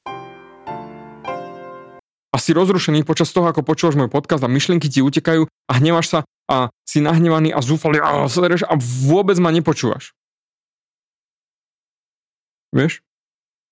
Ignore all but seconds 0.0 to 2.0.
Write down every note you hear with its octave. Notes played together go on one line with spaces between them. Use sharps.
C2 C3 F3 G5 C6
D2 D3 F3 A3 F5 A5
G5
C3 F3 D4 C5 F5